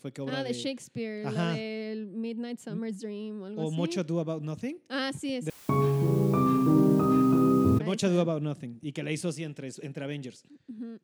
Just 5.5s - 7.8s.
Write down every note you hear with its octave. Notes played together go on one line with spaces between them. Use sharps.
C#3 C#6
E3 G3
C3 D6
D#3 G3
C3 D#6
E3 G3 D#6
A2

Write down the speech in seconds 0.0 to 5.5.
fue, ¿qué obra? Ah, de Shakespeare, Ajá. la del Midnight Summer's Dream o algo O así. Much Ado About Nothing. Ah, sí, esa.